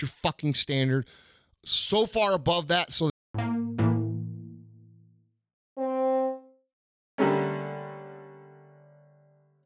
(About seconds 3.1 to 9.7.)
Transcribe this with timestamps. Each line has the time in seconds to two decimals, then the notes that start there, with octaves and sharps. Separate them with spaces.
3.34 A2 A#3
3.78 A2 E3 A#3
5.78 C4
7.18 D3 G3 A3 A#3 C#4